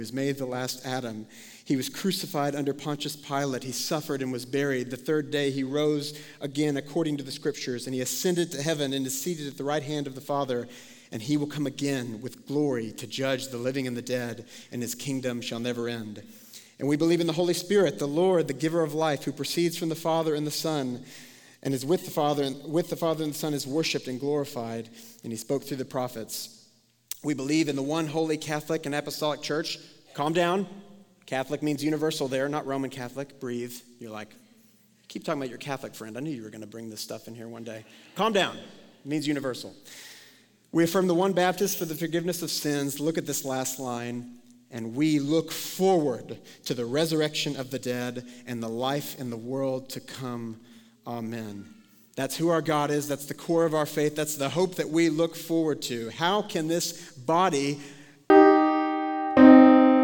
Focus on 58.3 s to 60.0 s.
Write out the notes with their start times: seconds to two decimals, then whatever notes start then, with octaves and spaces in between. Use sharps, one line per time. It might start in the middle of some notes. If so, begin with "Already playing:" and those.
Already playing: D#4 G4
59.37 C4 D#4